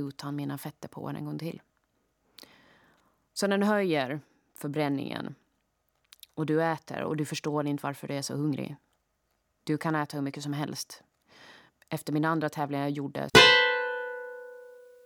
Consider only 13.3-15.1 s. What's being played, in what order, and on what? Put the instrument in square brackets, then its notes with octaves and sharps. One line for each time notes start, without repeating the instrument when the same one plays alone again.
[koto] B4 C5 A5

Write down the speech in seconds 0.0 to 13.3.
utan mina fetter på en gång till. Så den höjer förbränningen och du äter och du förstår inte varför du är så hungrig. Du kan äta hur mycket som helst. Efter min andra tävling jag gjorde